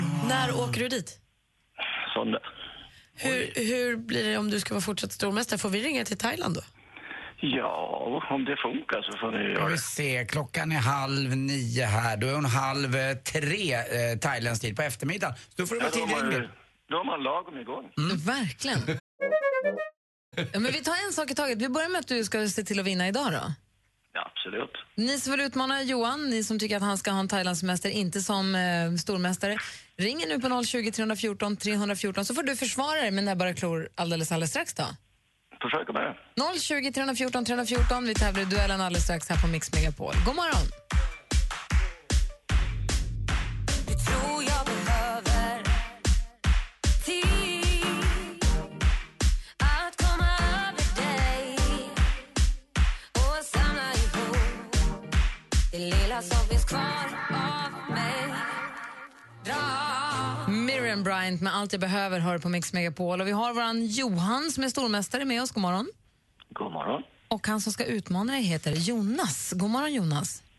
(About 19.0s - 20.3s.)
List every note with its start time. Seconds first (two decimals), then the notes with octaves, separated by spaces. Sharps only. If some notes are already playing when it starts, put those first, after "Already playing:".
19.21 G#2 E3 G3 C#5
19.31 D#5
19.42 C#5
19.52 C5
19.63 G#2 E3 G3 D5
19.77 D#5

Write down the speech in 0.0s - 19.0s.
När åker du dit? Söndag. Hur, hur blir det om du ska vara fortsatt stormästare? Får vi ringa till Thailand då? Ja, om det funkar så får ni göra vi det. se, klockan är halv nio här. Då är hon halv tre eh, thailändsk tid på eftermiddagen. Så då får du vara tillgänglig. Då har man lagom igång. Verkligen.